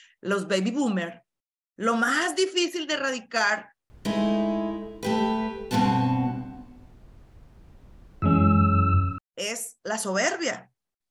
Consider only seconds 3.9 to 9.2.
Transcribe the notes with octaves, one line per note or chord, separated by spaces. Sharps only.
G#3 A3 D#4 E4
A3 G4 B4
G2 B2 D#3 C4 F#4 A5
F#2 E3 G#3 C#4 E6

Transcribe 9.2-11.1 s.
es la soberbia,